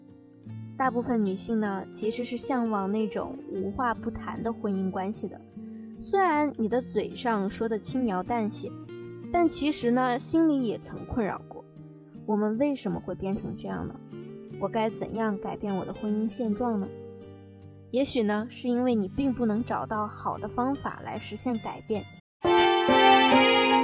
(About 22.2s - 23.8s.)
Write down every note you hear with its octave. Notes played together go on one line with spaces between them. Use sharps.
F4 G4 A4
C4 G4 A4
C4 G#4 A#4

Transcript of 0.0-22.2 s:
大部分女性呢，其实是向往那种无话不谈的婚姻关系的。虽然你的嘴上说的轻描淡写，但其实呢，心里也曾困扰过。我们为什么会变成这样呢？我该怎样改变我的婚姻现状呢？也许呢，是因为你并不能找到好的方法来实现改变，